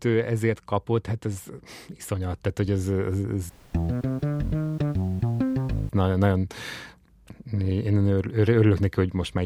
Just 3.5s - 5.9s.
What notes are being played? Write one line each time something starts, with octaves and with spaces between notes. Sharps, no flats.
E2
B2
C3
D3
F1
D#3
D3
F#2
A#2
C4
C3
G#1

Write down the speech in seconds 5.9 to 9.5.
nagyon, nagyon én örülök neki, hogy most már